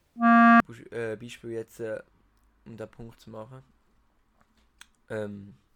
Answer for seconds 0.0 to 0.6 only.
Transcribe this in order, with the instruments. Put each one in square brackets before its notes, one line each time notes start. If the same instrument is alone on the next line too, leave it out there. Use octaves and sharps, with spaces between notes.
[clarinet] A#3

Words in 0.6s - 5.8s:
äh, Beispiel jetzt, äh, um diesen Punkt zu machen. Ähm,